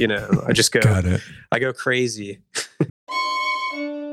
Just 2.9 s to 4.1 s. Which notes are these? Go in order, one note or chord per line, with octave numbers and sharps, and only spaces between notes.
C6 C#6
D4